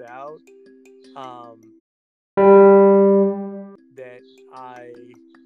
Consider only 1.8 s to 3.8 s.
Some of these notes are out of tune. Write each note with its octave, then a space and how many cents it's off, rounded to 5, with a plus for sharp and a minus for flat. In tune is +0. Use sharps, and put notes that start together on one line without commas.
G3 +10